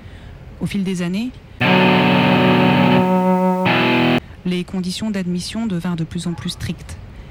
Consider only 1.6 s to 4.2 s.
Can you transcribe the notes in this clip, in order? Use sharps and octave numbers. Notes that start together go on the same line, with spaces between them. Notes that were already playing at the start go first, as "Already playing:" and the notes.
B2 D3 F#3
B2 E3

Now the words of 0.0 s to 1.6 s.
Au fil des années,